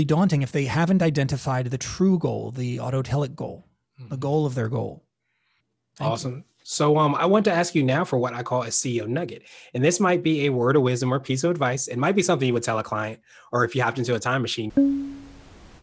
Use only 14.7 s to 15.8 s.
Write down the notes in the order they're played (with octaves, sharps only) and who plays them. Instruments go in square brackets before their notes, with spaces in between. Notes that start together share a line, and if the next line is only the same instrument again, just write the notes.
[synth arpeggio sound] C#4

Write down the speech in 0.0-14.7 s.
daunting if they haven't identified the true goal, the autotelic goal, mm-hmm. the goal of their goal. Thank awesome. You. So um, I want to ask you now for what I call a CEO nugget. And this might be a word of wisdom or piece of advice. It might be something you would tell a client, or if you hopped into a time machine,